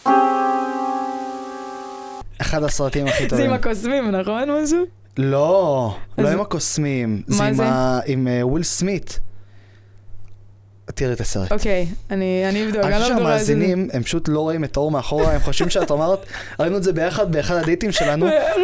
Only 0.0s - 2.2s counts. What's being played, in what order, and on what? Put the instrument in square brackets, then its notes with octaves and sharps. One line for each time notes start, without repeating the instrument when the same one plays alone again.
[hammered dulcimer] C4 C#4 G4 G#4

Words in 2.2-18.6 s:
אחד הסרטים הכי זה טובים. עם הקוסמים, נכון? משהו? לא, לא עם הקוסמים. מה עם זה? ה- עם אה, וויל סמית. תראי את הסרט. אוקיי, אני אני אבדוק. אני לא חושב שזה- שהמאזינים, הם פשוט לא רואים את אור מאחורה, הם חושבים שאת אמרת, ראינו את זה ביחד באחד הדייטים שלנו.